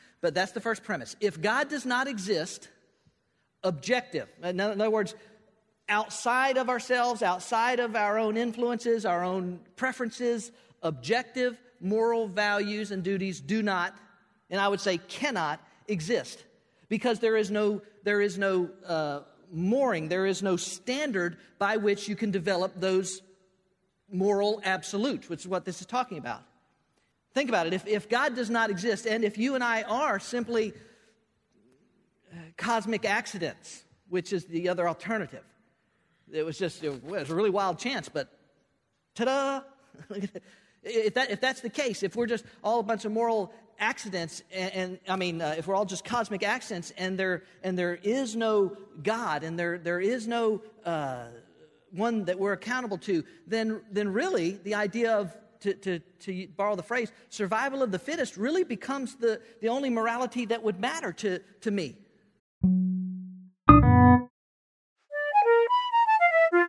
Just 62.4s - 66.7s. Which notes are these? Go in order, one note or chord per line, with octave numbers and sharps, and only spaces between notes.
F#3
C2 A#2 E3 D4 D#6
F#2 A#2 D3 B3
D5
G#5
A#4
B5
A#5
A5
F5
E5
F4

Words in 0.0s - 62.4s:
but that's the first premise. If God does not exist, objective, in other words, outside of ourselves, outside of our own influences, our own preferences, objective moral values and duties do not, and I would say cannot, exist. Because there is no, there is no uh, mooring, there is no standard by which you can develop those moral absolutes, which is what this is talking about. Think about it. If, if God does not exist, and if you and I are simply uh, cosmic accidents, which is the other alternative, it was just it was a really wild chance, but ta-da! if, that, if that's the case, if we're just all a bunch of moral accidents, and, and I mean, uh, if we're all just cosmic accidents, and there and there is no God, and there there is no uh, one that we're accountable to, then then really the idea of to, to, to borrow the phrase, survival of the fittest really becomes the, the only morality that would matter to, to me